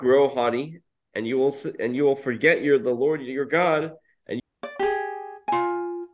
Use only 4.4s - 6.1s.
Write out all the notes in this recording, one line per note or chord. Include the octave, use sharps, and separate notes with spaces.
D5
G4 G#4
F4 G#5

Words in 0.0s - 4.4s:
grow haughty, and you will and you will forget your the Lord your God, and